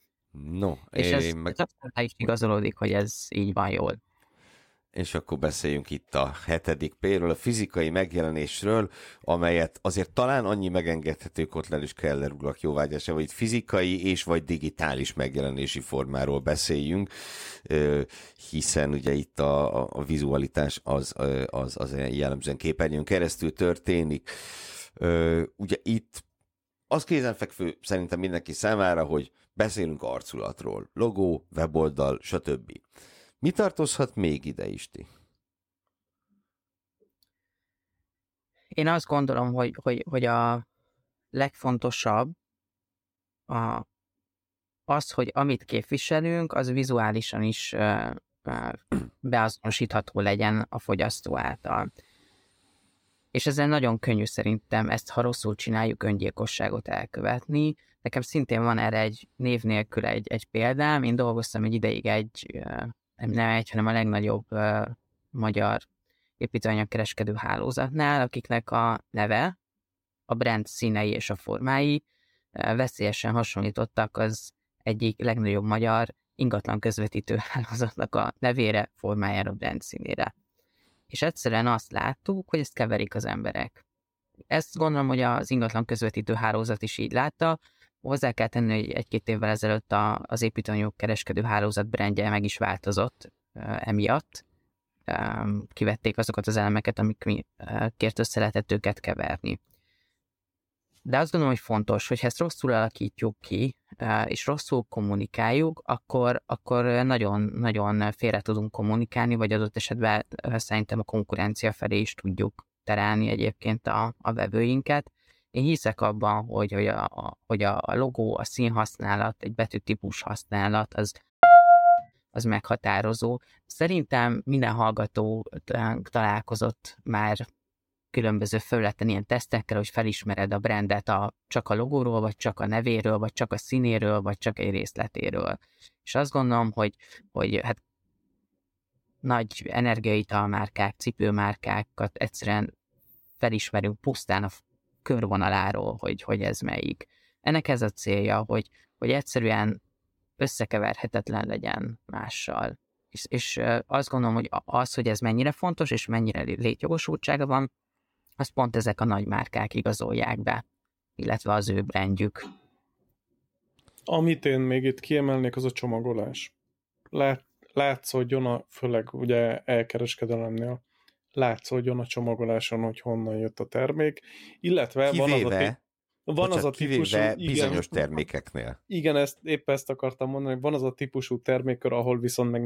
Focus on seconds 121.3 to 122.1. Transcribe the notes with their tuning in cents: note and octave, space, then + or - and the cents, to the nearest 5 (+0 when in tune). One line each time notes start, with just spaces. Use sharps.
F5 +0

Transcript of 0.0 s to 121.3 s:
No, és ez, meg... ez is igazolódik, hogy ez így van jól. És akkor beszéljünk itt a hetedik P-ről, a fizikai megjelenésről, amelyet azért talán annyi megengedhető Kotler és Keller urak jóvágyása, hogy fizikai és vagy digitális megjelenési formáról beszéljünk, hiszen ugye itt a, a vizualitás az, az, az jellemzően képernyőn keresztül történik. Ugye itt az kézenfekvő szerintem mindenki számára, hogy beszélünk arculatról, logó, weboldal, stb. Mi tartozhat még ide, Isti? Én azt gondolom, hogy, hogy, hogy a legfontosabb a, az, hogy amit képviselünk, az vizuálisan is beazonosítható legyen a fogyasztó által. És ezzel nagyon könnyű szerintem ezt, ha rosszul csináljuk, öngyilkosságot elkövetni. Nekem szintén van erre egy név nélkül egy, egy példám. Én dolgoztam egy ideig egy uh, nem egy, hanem a legnagyobb magyar építőanyagkereskedő hálózatnál, akiknek a neve, a brand színei és a formái uh, veszélyesen hasonlítottak az egyik legnagyobb magyar ingatlan közvetítő hálózatnak a nevére, formájára, brand színére. És egyszerűen azt láttuk, hogy ezt keverik az emberek. Ezt gondolom, hogy az ingatlan közvetítő hálózat is így látta, Hozzá kell tenni, hogy egy-két évvel ezelőtt a, az építőanyag kereskedő hálózat brandje meg is változott emiatt. Kivették azokat az elemeket, amik mi kért össze lehetett őket keverni. De azt gondolom, hogy fontos, hogy ha ezt rosszul alakítjuk ki, és rosszul kommunikáljuk, akkor, akkor nagyon, nagyon félre tudunk kommunikálni, vagy adott esetben szerintem a konkurencia felé is tudjuk terelni egyébként a, a vevőinket, én hiszek abban, hogy, hogy, a, hogy a logó, a színhasználat, egy betűtípus használat, az,